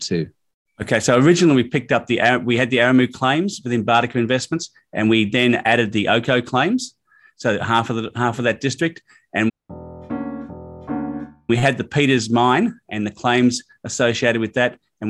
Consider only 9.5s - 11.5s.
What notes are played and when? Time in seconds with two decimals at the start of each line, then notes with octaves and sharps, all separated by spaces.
9.69 E1
10.09 D2 D3 A#3 C#4
10.49 E1
10.88 D2 D3 A#3 C#4